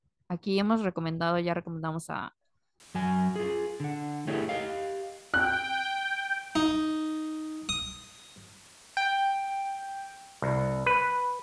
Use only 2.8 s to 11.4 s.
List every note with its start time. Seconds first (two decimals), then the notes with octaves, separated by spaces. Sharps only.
2.94 F#2 F#3 G#5
3.36 F4 G#4
3.80 D3 F#5
4.27 A3 D4 E4 G4 G#4 C#5
4.49 G4 D#5 F5
5.34 G5 F#6
6.55 D#4
7.69 D#6
8.97 G5
10.42 C2
10.86 B4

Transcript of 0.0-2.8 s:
Aquí hemos recomendado, ya recomendamos a